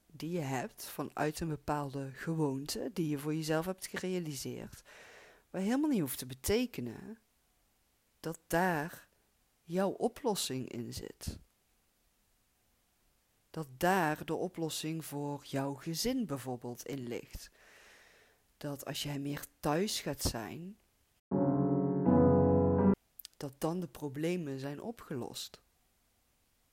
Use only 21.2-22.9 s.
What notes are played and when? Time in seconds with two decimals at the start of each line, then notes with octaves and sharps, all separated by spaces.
21.31 D2 C#3 F#3
22.05 F#2 C#3 E3 B3
22.78 G3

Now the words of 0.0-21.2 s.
die je hebt vanuit een bepaalde gewoonte die je voor jezelf hebt gerealiseerd. Waar helemaal niet hoeft te betekenen dat daar jouw oplossing in zit. Dat daar de oplossing voor jouw gezin bijvoorbeeld in ligt. Dat als jij meer thuis gaat zijn,